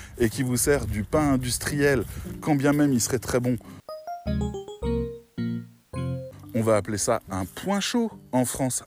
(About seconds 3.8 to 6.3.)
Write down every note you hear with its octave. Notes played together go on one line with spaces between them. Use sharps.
D#5
F5
D2 C3 F3 G#3 D#5
G#4
G4
G#4
C2 C3 F3 A#3 A#4
A#2 F3 A#3
F2 C3 F3 C5